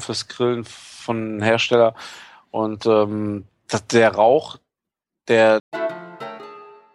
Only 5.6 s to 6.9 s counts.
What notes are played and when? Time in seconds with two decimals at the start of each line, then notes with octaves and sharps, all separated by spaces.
5.73 A3 E4 F#4 E5 A5
5.89 F3
6.20 A3 A#4 C#5 G5
6.40 G#4 A5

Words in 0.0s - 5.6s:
fürs Grillen von einem Hersteller. Und ähm, das, der Rauch, der,